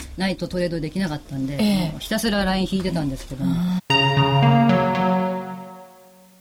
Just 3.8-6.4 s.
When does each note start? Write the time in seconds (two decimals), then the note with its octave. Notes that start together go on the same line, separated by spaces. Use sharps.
3.90 C#3 A#5
4.17 C#3
4.42 A#3
4.69 F#3
4.95 F#3